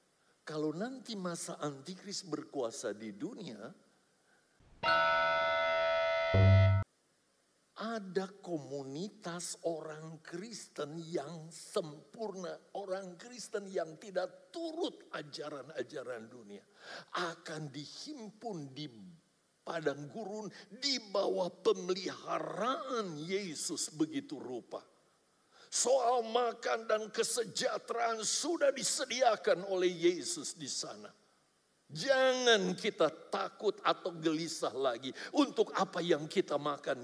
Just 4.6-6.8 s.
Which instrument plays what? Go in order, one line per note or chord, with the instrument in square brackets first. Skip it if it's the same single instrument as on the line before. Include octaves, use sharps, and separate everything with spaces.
[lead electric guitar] E5 F#5 [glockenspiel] A#5 E6 F#6
[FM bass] G2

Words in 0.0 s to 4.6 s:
Kalau nanti masa antikris berkuasa di dunia,